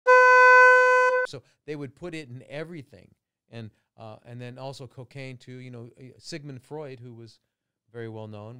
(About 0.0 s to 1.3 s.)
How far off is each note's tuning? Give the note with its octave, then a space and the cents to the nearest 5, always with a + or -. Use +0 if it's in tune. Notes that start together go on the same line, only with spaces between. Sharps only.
B4 +35